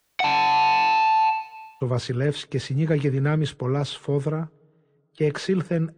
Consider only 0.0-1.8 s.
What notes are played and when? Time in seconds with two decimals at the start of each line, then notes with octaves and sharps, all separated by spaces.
0.20 F#5 A5